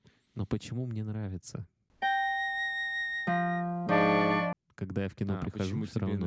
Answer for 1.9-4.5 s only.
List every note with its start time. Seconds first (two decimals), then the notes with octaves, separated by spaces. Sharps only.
2.02 G5 A#6
3.27 F3
3.89 G#2 F3 D4 D5 D#5 C#6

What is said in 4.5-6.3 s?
когда я в кино А, прихожу почему всё тебе равно?